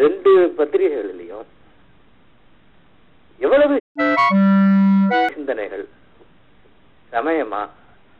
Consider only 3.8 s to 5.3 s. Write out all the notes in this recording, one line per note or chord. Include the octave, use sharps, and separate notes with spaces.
D4 C5 E5 E6
F5 B5 C#6
G3
E4 B4 F#5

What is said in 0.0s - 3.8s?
ரெண்டு பத்திரிகைகளிலையும் எவ்வளவு